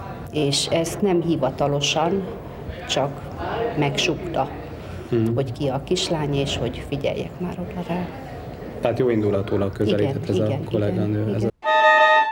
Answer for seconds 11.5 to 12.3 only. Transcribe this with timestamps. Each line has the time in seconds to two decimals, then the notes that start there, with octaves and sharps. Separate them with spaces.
11.66 D#5 A5
11.83 D#5
12.00 D#5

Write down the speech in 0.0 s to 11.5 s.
és ezt nem hivatalosan, csak megsukta, hmm. hogy ki a kislány, és hogy figyeljek már oda rá. Tehát jó indulatúlag közelített ez igen, a kolléganő, igen, ez igen.